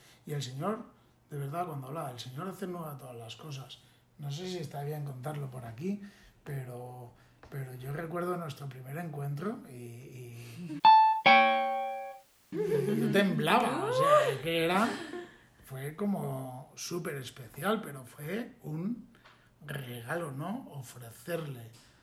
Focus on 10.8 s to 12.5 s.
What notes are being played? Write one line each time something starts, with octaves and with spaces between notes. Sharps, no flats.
A5
C#5 G5